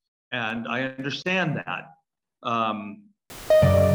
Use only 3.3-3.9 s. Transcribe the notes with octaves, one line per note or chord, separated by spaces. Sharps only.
D#5
F#2 C#3 F#3 D5